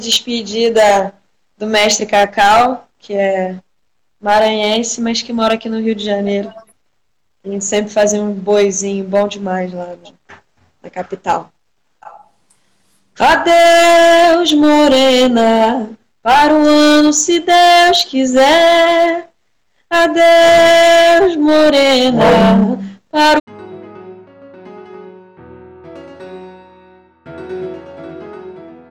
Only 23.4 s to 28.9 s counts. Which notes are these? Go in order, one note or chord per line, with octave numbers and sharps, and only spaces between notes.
G#2 E3 G#3 G#4
F#3 F#4
E3 E4
G#3 G#4
F#3 F#4
C#4
C#4
F#3 F#4
G#3 G#4
F#4
G#4
F#3 F#4
E2 B2 F#3
E3 E4
C#4
C#4
F#3 F#4
E2 C#3 E3 E4
F#3 F#4
F#3 F#4
E3 E4
C#4
C#4
E3 E4
F#4
E3 E4
G#3 G#4
F#3 F#4
E3 E4
B3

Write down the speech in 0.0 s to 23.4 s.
despedida do mestre Cacau, que é maranhense, mas que mora aqui no Rio de Janeiro. A gente sempre fazia um boizinho bom demais lá na capital. Adeus, morena, para o ano, se Deus quiser. Adeus, morena, para